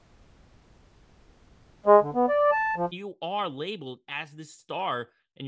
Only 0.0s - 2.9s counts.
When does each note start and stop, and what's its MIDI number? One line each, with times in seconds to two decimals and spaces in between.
1.86 2.00 56
2.02 2.10 50
2.15 2.26 59
2.29 2.51 74
2.51 2.75 81
2.76 2.86 53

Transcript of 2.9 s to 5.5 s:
you are labeled as this star and